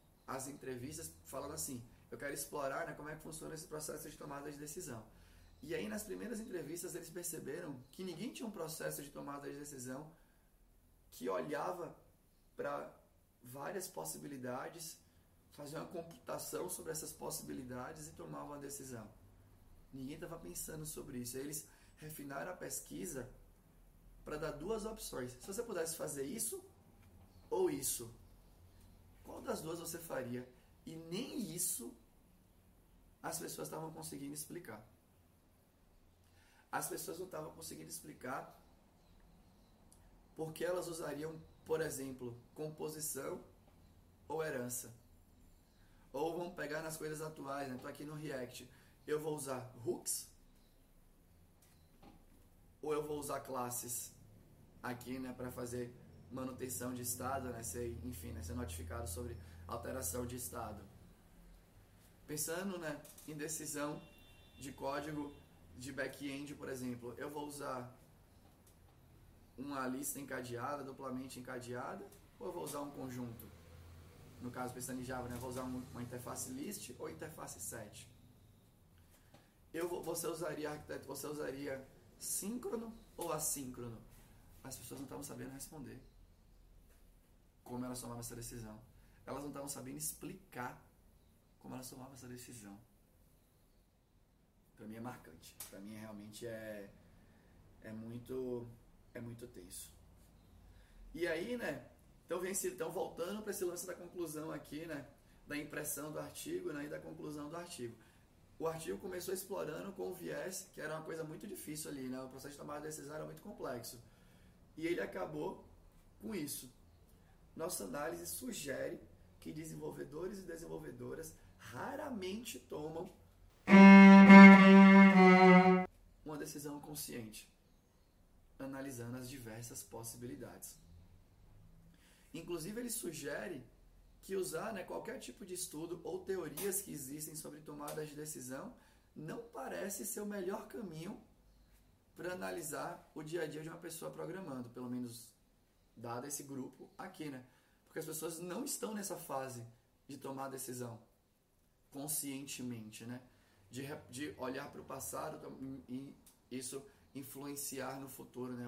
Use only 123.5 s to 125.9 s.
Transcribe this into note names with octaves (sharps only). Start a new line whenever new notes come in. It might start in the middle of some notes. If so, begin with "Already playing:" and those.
G3
G3
G3
F#3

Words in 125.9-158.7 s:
uma decisão consciente, analisando as diversas possibilidades. Inclusive, ele sugere que usar né, qualquer tipo de estudo ou teorias que existem sobre tomadas de decisão não parece ser o melhor caminho para analisar o dia a dia de uma pessoa programando, pelo menos dado esse grupo aqui, né? Porque as pessoas não estão nessa fase de tomar decisão conscientemente, né? De, de olhar para o passado e isso influenciar no futuro, né?